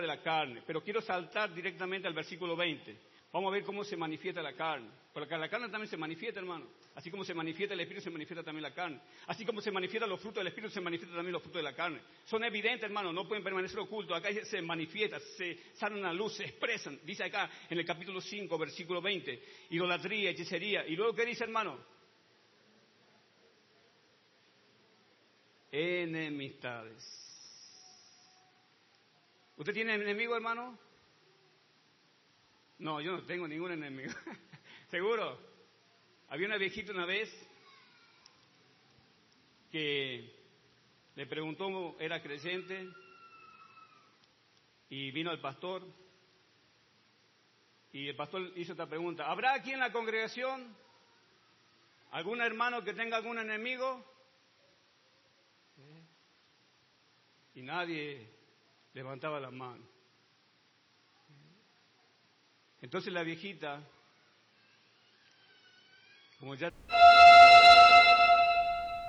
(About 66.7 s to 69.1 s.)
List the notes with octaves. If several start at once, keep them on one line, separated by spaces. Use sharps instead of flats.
F5 E6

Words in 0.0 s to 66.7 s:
de la carne, pero quiero saltar directamente al versículo 20. Vamos a ver cómo se manifiesta la carne. Porque la carne también se manifiesta, hermano. Así como se manifiesta el Espíritu, se manifiesta también la carne. Así como se manifiestan los frutos del Espíritu, se manifiestan también los frutos de la carne. Son evidentes, hermano, no pueden permanecer ocultos. Acá se manifiestan, se salen a luz, se expresan. Dice acá en el capítulo 5, versículo 20, idolatría, hechicería. Y luego, ¿qué dice, hermano? enemistades. ¿Usted tiene enemigo, hermano? No, yo no tengo ningún enemigo. ¿Seguro? Había una viejita una vez que le preguntó, era creyente, y vino al pastor, y el pastor hizo esta pregunta, ¿habrá aquí en la congregación algún hermano que tenga algún enemigo? Y nadie levantaba la mano. Entonces la viejita, como ya